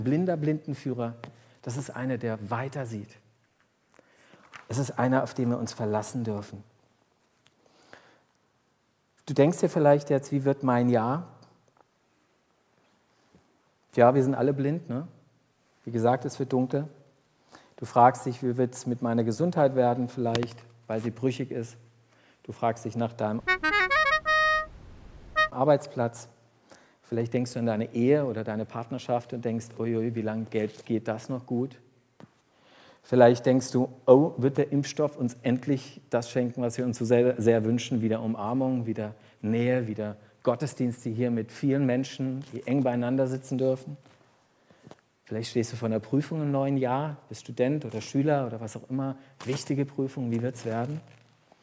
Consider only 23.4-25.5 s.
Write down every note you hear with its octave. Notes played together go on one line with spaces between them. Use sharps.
F#4
D#4
G#4
F#4
C#5
D#5
C#5
D#5
D#5
D#5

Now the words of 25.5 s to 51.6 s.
Arbeitsplatz. Vielleicht denkst du an deine Ehe oder deine Partnerschaft und denkst, uiui, wie lange geht das noch gut? Vielleicht denkst du, oh, wird der Impfstoff uns endlich das schenken, was wir uns so sehr, sehr wünschen, wieder Umarmung, wieder Nähe, wieder Gottesdienste hier mit vielen Menschen, die eng beieinander sitzen dürfen. Vielleicht stehst du vor einer Prüfung im neuen Jahr, bist Student oder Schüler oder was auch immer. Wichtige Prüfung, wie wird es werden?